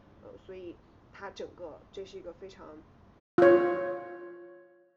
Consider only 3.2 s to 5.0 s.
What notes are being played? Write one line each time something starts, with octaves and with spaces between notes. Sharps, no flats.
F4 C#5